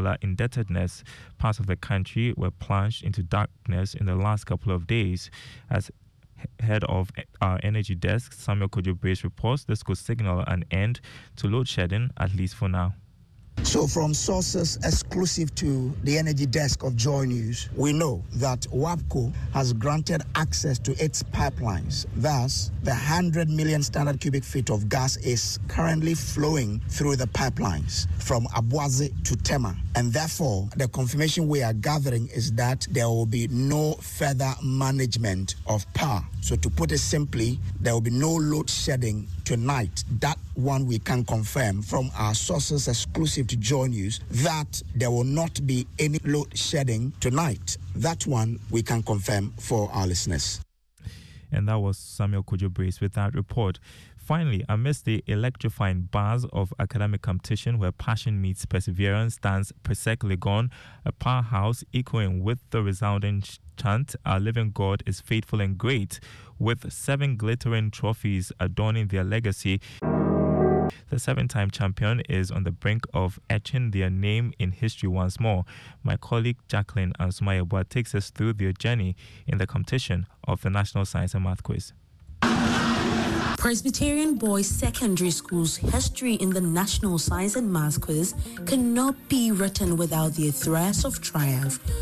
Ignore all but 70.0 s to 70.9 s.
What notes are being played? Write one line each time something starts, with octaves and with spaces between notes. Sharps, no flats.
E1 E2 D#3 G3 E4
D#4
E4
F#4
G4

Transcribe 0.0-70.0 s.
indebtedness. Parts of the country were plunged into darkness in the last couple of days as head of our energy desk, Samuel Kojo reports this could signal an end to load shedding, at least for now. So, from sources exclusive to the energy desk of Joy News, we know that WAPCO has granted access to its pipelines. Thus, the 100 million standard cubic feet of gas is currently flowing through the pipelines from Aboadze to Tema. And therefore, the confirmation we are gathering is that there will be no further management of power. So, to put it simply, there will be no load shedding tonight. That one we can confirm from our sources exclusive to Joy News that there will not be any load shedding tonight. That one we can confirm for our listeners. And that was Samuel Kojo Brace with that report. Finally, amidst the electrifying buzz of academic competition where passion meets perseverance stands Presec Legon, a powerhouse echoing with the resounding chant, Our living God is faithful and great. With seven glittering trophies adorning their legacy,